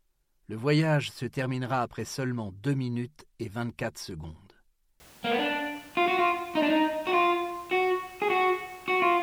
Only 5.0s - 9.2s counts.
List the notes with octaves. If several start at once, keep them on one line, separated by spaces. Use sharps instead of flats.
A#3
B3
D4
F4
F#4
F4
D#4
D4
D#4
F#4
F4
F#4
G#4
F#4
F#4
F4